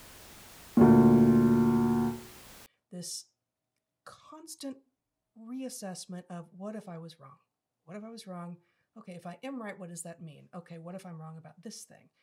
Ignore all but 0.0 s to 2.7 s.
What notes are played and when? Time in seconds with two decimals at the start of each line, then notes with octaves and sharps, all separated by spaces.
0.77 D2 A#2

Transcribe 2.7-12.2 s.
this constant reassessment of what if I was wrong? What if I was wrong? Okay, if I am right, what does that mean? Okay, what if I'm wrong about this thing?